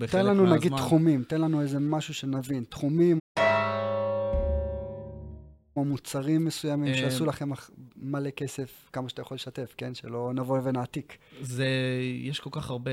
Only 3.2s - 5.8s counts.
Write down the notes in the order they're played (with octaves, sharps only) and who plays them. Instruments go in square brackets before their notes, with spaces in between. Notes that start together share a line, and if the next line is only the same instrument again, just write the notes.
[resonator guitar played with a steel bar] G#2 E5 [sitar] G3 C#5
[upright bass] D2